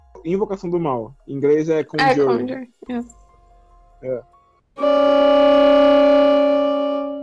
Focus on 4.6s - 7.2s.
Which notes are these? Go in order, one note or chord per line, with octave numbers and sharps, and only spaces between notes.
C#4 D5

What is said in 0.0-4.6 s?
Invocação do Mal. Em inglês é É, Conjuring. Conjure. é.